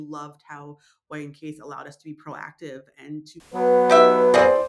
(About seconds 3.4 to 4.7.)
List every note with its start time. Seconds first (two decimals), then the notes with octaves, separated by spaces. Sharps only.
3.54 F#3 B3 B4
3.90 D#4 G4 E5
4.34 C4 E4 G#4 C5 D5